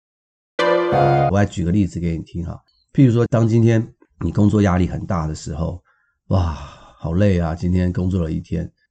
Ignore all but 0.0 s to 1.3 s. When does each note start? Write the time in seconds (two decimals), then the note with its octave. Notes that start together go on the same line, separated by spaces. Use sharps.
0.59 F3 B4 C5 D5
0.92 C#2 D#5 F5 F#5